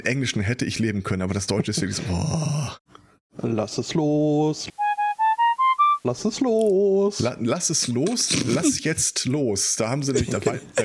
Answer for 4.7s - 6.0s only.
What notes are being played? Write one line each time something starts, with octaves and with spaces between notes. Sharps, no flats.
G#5
G#5
A5
A#5
C6
D6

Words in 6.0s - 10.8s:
lass es los. La, lass es los, lass jetzt los. Da haben sie nämlich, da, da